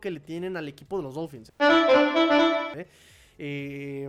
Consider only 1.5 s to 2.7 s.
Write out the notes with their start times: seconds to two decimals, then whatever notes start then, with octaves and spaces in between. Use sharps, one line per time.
1.61 D4
1.69 E4
1.89 C4
1.93 D4
2.15 E4
2.30 D4
2.38 E4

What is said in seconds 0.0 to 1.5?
que le tienen al equipo de los Dolphins,